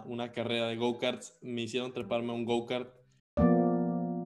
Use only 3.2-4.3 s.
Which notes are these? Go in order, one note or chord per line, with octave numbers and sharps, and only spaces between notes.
F3 A#3 B3 D5